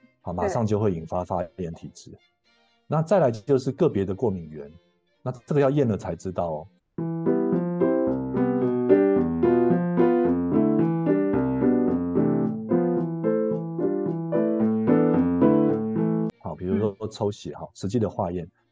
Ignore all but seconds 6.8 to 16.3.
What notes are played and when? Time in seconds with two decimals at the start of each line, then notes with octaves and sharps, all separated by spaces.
6.98 E3
7.26 G3 B3 E4 B4
7.52 F3
7.80 C4 E4 G4 C5
8.07 C2
8.34 C3 G3 B3
8.61 B2
8.89 G3 D4 G4
9.16 E2
9.43 B2 B3 F4
9.70 F3
9.97 B3 F4 B4
10.25 F2
10.52 D3 A3 E4
10.79 E3
11.06 G3 D4
11.33 C2
11.61 B2 G3 B3 D4
11.87 F2
12.15 C3 E3 A3 D4
12.42 A2
12.69 F3 B3 F4 C5
12.97 E3
13.23 A3 E4 A4 C5
13.51 E3
13.78 G3 D4 F4
14.06 E3
14.32 A3 E4 B4 D5
14.60 A2
14.87 E3 B3 D4 A4
15.14 F2
15.41 D3 A3 E4 B4
15.69 A2
15.96 E3 A3